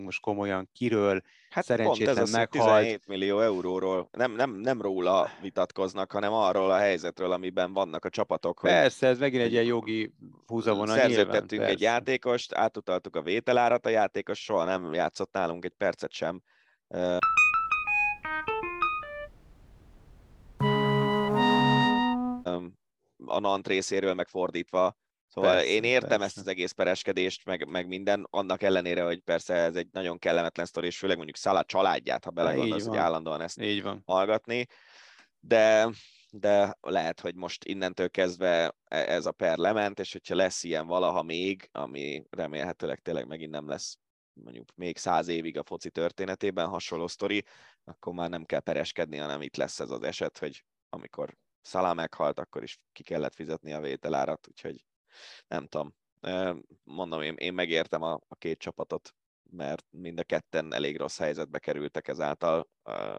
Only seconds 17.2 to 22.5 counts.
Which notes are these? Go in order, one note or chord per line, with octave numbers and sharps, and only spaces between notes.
E6
D#6
E6
D#6
G#5
D#4
A4
F4
D#6
D5
C#3 G#3 B5
B3 A#5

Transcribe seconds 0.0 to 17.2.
most komolyan? Kiről? Hát szerencsétlen pont ez meghalt. 17 millió euróról. Nem, nem, nem róla vitatkoznak, hanem arról a helyzetről, amiben vannak a csapatok. Persze, ez megint egy ilyen jogi húzavona. Szerződtettünk egy játékost, átutaltuk a vételárat, a játékos soha nem játszott nálunk egy percet sem.